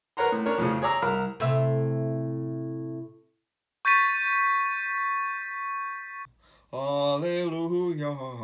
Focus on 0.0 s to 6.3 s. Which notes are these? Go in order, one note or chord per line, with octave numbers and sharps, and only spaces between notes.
A#4 B4 C#5 F#5 A#5 C6
A2
C#4 D4 A#4 C#5
F2 A2 C#3 F3
G#4 C#5 D5 A#5 E6
C2 A#4 B5 F6
A2 C3 E5
C#6 G6 A6 B6 D#7